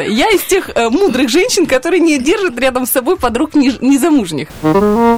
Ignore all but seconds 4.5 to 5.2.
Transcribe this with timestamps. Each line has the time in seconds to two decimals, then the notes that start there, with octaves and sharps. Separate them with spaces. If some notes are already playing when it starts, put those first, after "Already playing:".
4.64 D#3
4.74 G3
4.81 G#3
4.96 A#3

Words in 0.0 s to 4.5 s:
Я из тех э, мудрых женщин, которые не держат рядом с собой подруг не- незамужних.